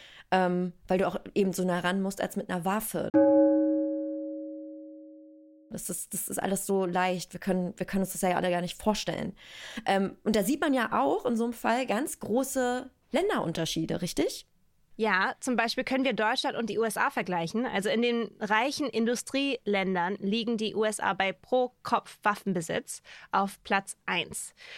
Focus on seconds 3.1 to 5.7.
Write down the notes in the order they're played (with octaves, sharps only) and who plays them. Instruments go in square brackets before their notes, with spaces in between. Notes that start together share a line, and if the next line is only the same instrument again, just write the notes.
[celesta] D#4 C#5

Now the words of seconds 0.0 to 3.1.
Ähm, weil du auch eben so nah ran musst als mit einer Waffe.